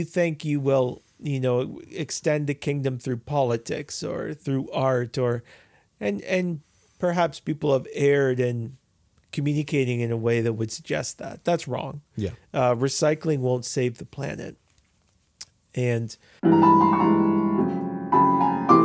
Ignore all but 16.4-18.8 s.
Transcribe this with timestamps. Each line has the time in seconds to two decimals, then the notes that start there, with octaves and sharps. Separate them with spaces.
16.43 G2 E3 G#3
16.52 A#5
16.62 A5 B5
16.81 A#5 C6
16.93 C#6
16.99 G2 E3 G#3 A#5 C6
17.56 F2 C#3 F#3
18.12 F2 C#3 F#3 A5 B5
18.40 G#5 A#5
18.69 C3 E3 A3 C6 D6